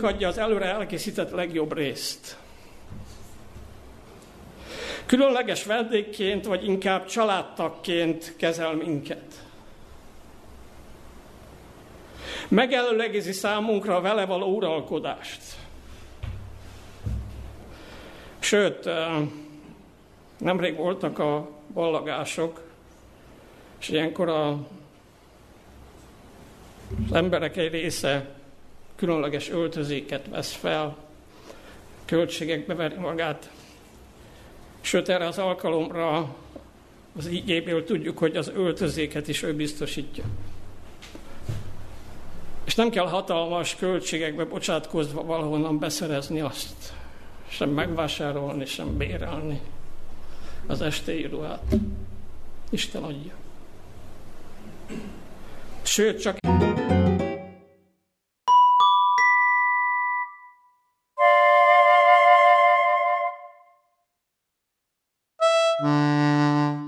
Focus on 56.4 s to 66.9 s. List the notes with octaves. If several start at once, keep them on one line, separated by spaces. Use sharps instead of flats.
F2 F#3 B3 F4 A#5
G#3 F4 A#4 D#5
B3 C#4 A4
F#2 A3 C4 C5 F#5
F#3 G4 G#4
E4 G4 C#5
B5
D6
B6
D5 F5 C6
E5
D3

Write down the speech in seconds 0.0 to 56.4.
adja az előre elkészített legjobb részt. Különleges vendégként, vagy inkább családtagként kezel minket. Megelőlegezi számunkra vele való uralkodást. Sőt, nemrég voltak a ballagások, és ilyenkor a, az emberek egy része különleges öltözéket vesz fel, költségekbe veri magát. Sőt, erre az alkalomra az ígéből tudjuk, hogy az öltözéket is ő biztosítja. És nem kell hatalmas költségekbe bocsátkozva valahonnan beszerezni azt, sem megvásárolni, sem bérelni az estei ruhát. Isten adja. Sőt, csak